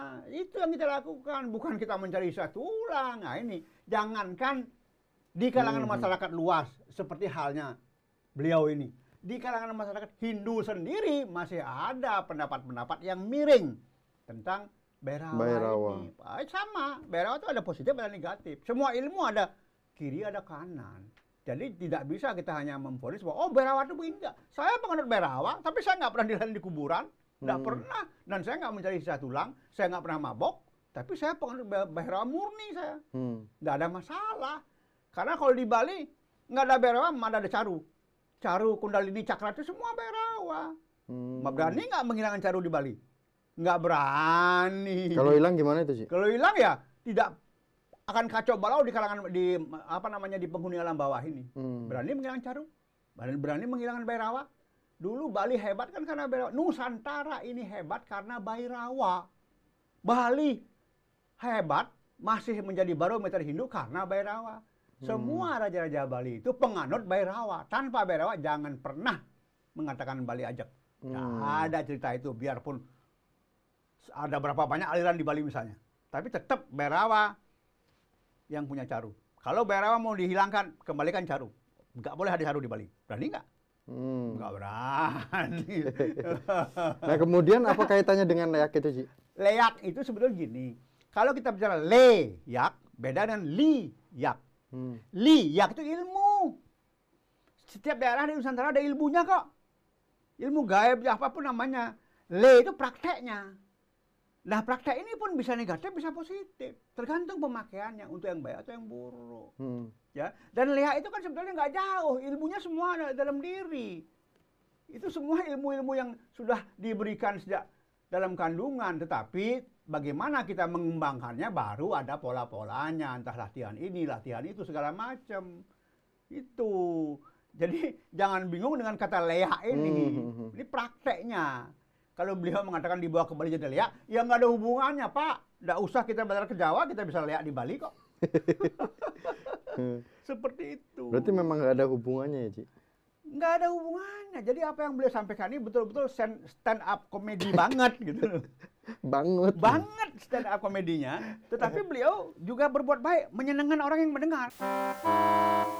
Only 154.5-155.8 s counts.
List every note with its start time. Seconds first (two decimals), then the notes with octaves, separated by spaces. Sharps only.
154.61 G3 C4
155.04 G#2 E4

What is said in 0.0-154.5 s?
itu yang kita lakukan bukan kita mencari satu tulang nah ini jangankan di kalangan Hmm. masyarakat luas seperti halnya beliau ini di kalangan masyarakat Hindu sendiri masih ada pendapat-pendapat yang miring tentang Berawa, Bhairawa. ini. Sama, Berawa itu ada positif ada negatif. Semua ilmu ada kiri ada kanan. Jadi tidak bisa kita hanya memfonis bahwa oh Berawa itu begini enggak. Saya penganut Berawa, tapi saya nggak pernah dilihat di kuburan, nggak Hmm. pernah. Dan saya nggak mencari sisa tulang, saya nggak pernah mabok, tapi saya penganut Be- Berawa murni saya. Hmm. Nggak ada masalah. Karena kalau di Bali nggak ada Berawa, mana ada Caru. Caru, Kundalini, Cakra itu semua Berawa. Hmm. Berani nggak menghilangkan Caru di Bali? Nggak berani. Kalau hilang gimana itu sih? Kalau hilang ya tidak akan kacau balau di kalangan di apa namanya di penghuni alam bawah ini. Hmm. Berani menghilangkan Caru, berani, berani menghilangkan Bairawa. Dulu Bali hebat kan karena Bairawa. Nusantara ini hebat karena Bairawa. Bali hebat masih menjadi barometer Hindu karena Bairawa. Semua raja-raja Bali itu penganut Bairawa. Tanpa Bairawa jangan pernah mengatakan Bali ajak. Hmm. ada cerita itu biarpun ada berapa banyak aliran di Bali misalnya. Tapi tetap Berawa yang punya Caru. Kalau Berawa mau dihilangkan, kembalikan Caru. Nggak boleh ada Caru di Bali. Berani nggak? Hmm. Nggak berani. Nah kemudian apa kaitannya dengan leak itu sih? leyak itu sebetulnya gini. Kalau kita bicara leyak, beda dengan liyak. Hmm. Liyak itu ilmu. Setiap daerah di Nusantara ada ilmunya kok. Ilmu gaib, ya apa pun namanya. Le itu prakteknya. Nah praktek ini pun bisa negatif, bisa positif. Tergantung pemakaiannya untuk yang baik atau yang buruk. Hmm. Ya, dan leha itu kan sebetulnya nggak jauh, ilmunya semua ada dalam diri. Itu semua ilmu-ilmu yang sudah diberikan sejak dalam kandungan, tetapi bagaimana kita mengembangkannya baru ada pola-polanya, entah latihan ini, latihan itu segala macam. Itu. Jadi jangan bingung dengan kata leha ini. Hmm. Ini prakteknya. Kalau beliau mengatakan dibawa ke Bali jadi leak, ya nggak ada hubungannya, Pak. Nggak usah kita belajar ke Jawa, kita bisa leak di Bali kok. Seperti itu. Berarti memang nggak ada hubungannya ya Ci? nggak ada hubungannya. Jadi apa yang beliau sampaikan ini betul-betul stand, stand up komedi banget gitu loh. Banget. Banget stand up komedinya. Tetapi beliau juga berbuat baik, menyenangkan orang yang mendengar.